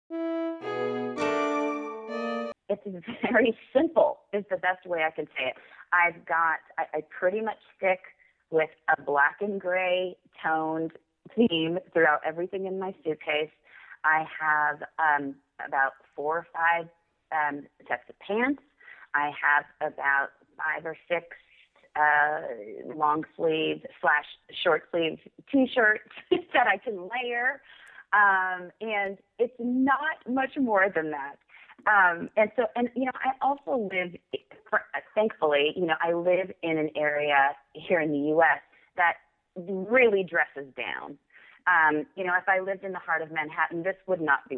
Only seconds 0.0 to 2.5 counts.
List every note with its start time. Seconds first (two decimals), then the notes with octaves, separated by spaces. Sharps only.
0.11 E4
0.62 B2 B3 G#4
1.18 A3 D4 F#4 A#4 D6
2.09 A#3 D5 D#5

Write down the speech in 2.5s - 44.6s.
it's very simple is the best way I can say it. I've got I, I pretty much stick with a black and gray toned theme throughout everything in my suitcase. I have um, about four or five um, sets of pants. I have about five or six uh, long sleeve slash short sleeve t-shirts that I can layer. Um, and it's not much more than that. Um, and so, and you know, I also live, thankfully, you know, I live in an area here in the U.S. that really dresses down. Um, you know, if I lived in the heart of Manhattan, this would not be